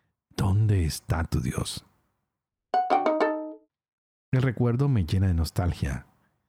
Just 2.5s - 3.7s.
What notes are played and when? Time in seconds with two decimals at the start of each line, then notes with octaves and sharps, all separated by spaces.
2.74 F#5
2.90 D3 F#4 G5
3.06 D#4
3.20 D#4 A4